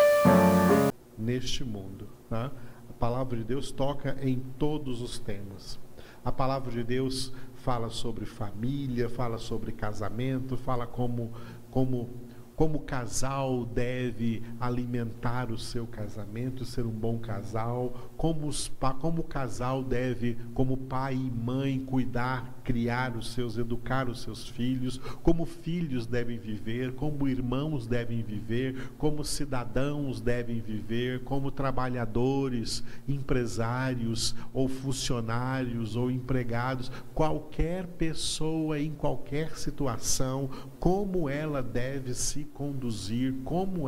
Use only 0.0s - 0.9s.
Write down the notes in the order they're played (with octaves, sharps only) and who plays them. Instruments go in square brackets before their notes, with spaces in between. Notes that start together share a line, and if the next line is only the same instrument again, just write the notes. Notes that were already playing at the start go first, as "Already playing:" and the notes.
Already playing: [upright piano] D5
[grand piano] F#2 F3 A3 C#4
C#3 G#3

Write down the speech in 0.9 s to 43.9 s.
neste mundo. Tá? A palavra de Deus toca em todos os temas. A palavra de Deus fala sobre família, fala sobre casamento, fala como, como como casal deve alimentar o seu casamento, ser um bom casal, como, os, como o casal deve, como pai e mãe, cuidar, criar os seus, educar os seus filhos, como filhos devem viver, como irmãos devem viver, como cidadãos devem viver, como trabalhadores, empresários ou funcionários ou empregados, qualquer pessoa em qualquer situação, como ela deve se conduzir, como